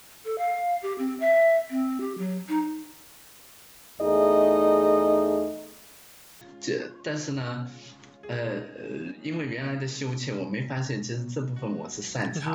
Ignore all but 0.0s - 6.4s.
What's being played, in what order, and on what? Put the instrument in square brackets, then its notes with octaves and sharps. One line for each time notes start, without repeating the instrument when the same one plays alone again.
[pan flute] A4
F5
G4
C4
E5
C4
G4
F#3
D#4
[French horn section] E2 A3 D#4 G#4 D#5